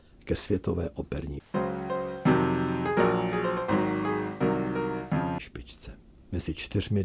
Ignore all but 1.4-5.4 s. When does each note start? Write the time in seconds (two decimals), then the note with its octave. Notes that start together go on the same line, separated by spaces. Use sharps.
1.54 C#2 C#3 F#3 C5
1.90 C5
2.25 F2 C3 D#3 F#3
2.85 G#4
2.97 A#1 A#2 F#3 A#4
3.33 G#4
3.44 C5
3.57 C5
3.68 G#1 G#2 D#3 F#3 C5
4.05 G#4
4.40 C2 C3 D#3 F#3 A#4
4.75 A#4
5.12 F2 C#3 F3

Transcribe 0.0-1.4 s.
ke světové operní